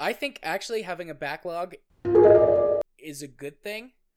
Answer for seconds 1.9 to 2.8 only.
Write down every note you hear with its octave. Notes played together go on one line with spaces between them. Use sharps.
F4
G#4
D#5
D5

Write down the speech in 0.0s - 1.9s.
I think actually having a backlog